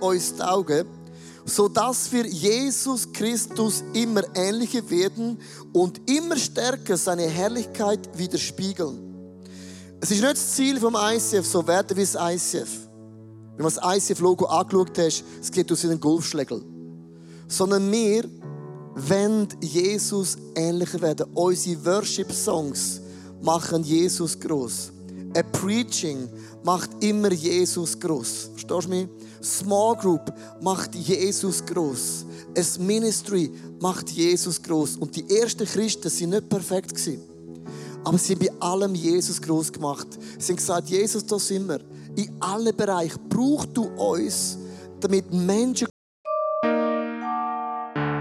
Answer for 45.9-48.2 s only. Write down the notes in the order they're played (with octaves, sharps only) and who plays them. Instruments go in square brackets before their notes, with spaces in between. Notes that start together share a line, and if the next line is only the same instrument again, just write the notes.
[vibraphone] D5 D#5 D6
[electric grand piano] A#3 D#4 A#4
[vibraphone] F#5 A5 D6
[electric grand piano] D2 D3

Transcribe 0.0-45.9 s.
uns die Augen, so dass wir Jesus Christus immer ähnlicher werden und immer stärker seine Herrlichkeit widerspiegeln. Es ist nicht das Ziel vom ICF, so werden wie das ICF. Wenn man das ICF-Logo angeschaut hast, es geht aus den Golfschlägel. Sondern wir wollen Jesus ähnlicher werden. Unsere Worship-Songs machen Jesus groß. Ein Preaching macht immer Jesus groß. Verstehst du mich? Small Group macht Jesus groß. Ein Ministry macht Jesus groß. Und die ersten Christen sind nicht perfekt gewesen. Aber sie haben bei allem Jesus groß gemacht. Sie haben gesagt, Jesus, da sind wir. In allen Bereichen brauchst du uns, damit Menschen